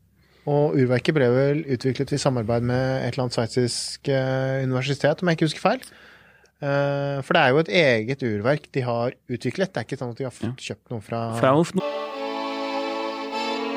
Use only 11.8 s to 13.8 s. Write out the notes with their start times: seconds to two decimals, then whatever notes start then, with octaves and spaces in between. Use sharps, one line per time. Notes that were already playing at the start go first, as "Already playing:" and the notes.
Already playing: A3 D4 G4
12.13 A3 C#4 E4 A4
13.31 A#3 C#4 E4 A4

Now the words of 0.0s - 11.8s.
Og urverket ble vel utviklet i samarbeid med et eller annet sveitsisk eh, universitet, om jeg ikke husker feil. Eh, for det er jo et eget urverk de har utviklet. Det er ikke sånn at de har fått kjøpt noe fra For det er jo